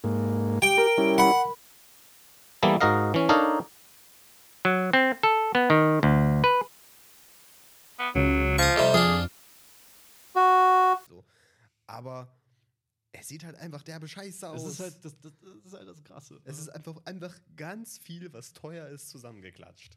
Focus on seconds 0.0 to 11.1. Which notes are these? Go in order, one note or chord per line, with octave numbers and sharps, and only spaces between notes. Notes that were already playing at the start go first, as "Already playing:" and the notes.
G#2 A#3
G4 G5
A#4
G3 C#4 E4
F#5 B5
E3 G3 A#3 B3 E4 A4
G#2 F#4 A#4 D#5 F5
E3 C#4
D4 D#4 A4 A#4 C#5 F5
F#3
C4
A4
B3
D#3
D2
B4
B3
C#2 C#3 F#3
F3 C#6 D#6
F2 C3 G3
F2 D4 F4 G#4
F#4